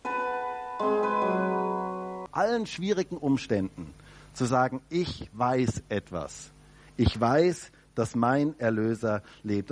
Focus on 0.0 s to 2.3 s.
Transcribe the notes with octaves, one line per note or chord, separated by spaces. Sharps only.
B4 F#5 A5 A#5
G#3 C4
B4
F#3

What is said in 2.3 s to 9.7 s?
allen schwierigen Umständen, zu sagen, ich weiß etwas. Ich weiß, dass mein Erlöser lebt.